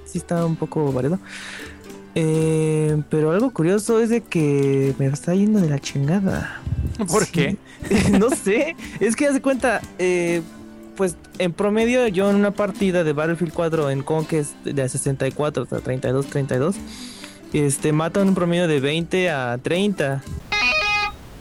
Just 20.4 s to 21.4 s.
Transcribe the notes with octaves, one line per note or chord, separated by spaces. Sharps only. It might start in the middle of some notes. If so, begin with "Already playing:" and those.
G#4
B3
D#5
G#4